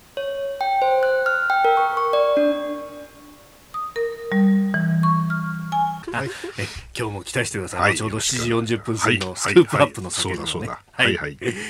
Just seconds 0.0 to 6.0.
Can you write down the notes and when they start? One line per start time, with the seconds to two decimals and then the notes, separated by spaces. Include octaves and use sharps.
0.17 C#5
0.61 G5
0.82 C5
1.03 F#6
1.26 F6
1.50 G5
1.65 A#4
1.77 C#6
1.97 C#6
2.13 D5
2.37 D4
3.74 D#6
3.96 A#4
4.32 G3
4.74 E3
5.03 C#6
5.30 F6
5.72 G#5